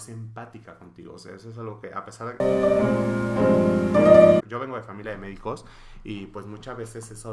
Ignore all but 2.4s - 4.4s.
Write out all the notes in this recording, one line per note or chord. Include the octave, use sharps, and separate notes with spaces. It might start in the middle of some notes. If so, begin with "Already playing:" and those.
Already playing: C3 G3 C4 D5 D#5
D5
A#2 G#3 C4
G2 F3 G#3 C4
G#2 F3 A#3 D5
D#5
D5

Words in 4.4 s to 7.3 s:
de yo vengo de familia de médicos y pues muchas veces eso